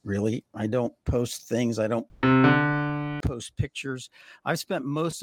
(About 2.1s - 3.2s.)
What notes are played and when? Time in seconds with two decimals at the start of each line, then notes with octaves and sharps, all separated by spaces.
2.23 C3
2.44 D3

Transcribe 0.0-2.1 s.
Really, I don't post things. I don't